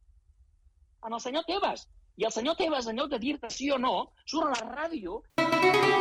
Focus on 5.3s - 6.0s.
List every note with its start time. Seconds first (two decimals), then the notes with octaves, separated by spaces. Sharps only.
5.38 E4
5.52 E4
5.62 F#4
5.74 G#4
5.83 G4